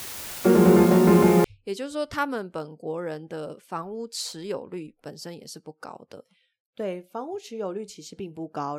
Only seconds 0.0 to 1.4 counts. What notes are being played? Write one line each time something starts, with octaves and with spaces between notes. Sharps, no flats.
F#3 A#3
F3 G#3
F#3
F3
F#3
F3 G#3
F3 G#3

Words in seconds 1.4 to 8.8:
也就是说，他们本国人的房屋持有率本身也是不高的。对，房屋持有率其实并不高。